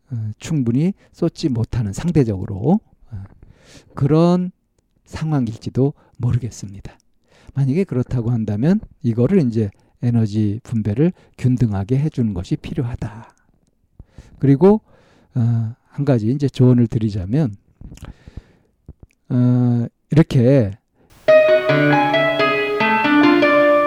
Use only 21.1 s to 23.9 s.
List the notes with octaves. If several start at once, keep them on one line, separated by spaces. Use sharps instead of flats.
D#5
F#4
D3
G#5
E5
G#4
A3
D4
F4
D5